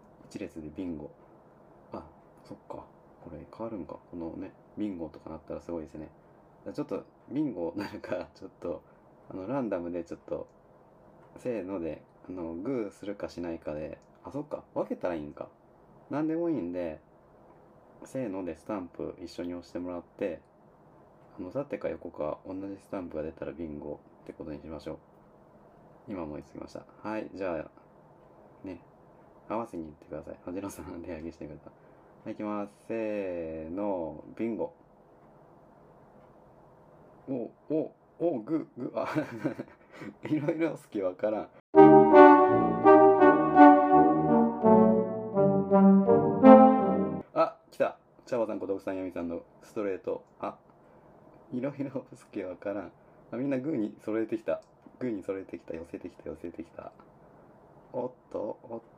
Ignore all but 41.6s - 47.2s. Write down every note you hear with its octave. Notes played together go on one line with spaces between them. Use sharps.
D2 D3 D#4 G4
D4 F#4
A#1 A2
D#4 G4
D#2 D#3 D4 F#4
D4 F#4
D#2 D#3 D4 F#4
A#3 D4
C2 A#2 F#3 A3
F#2 D3 G3
G3
A1 G2 D3 G3 A#3
A3 C4
F#2 D#3 G3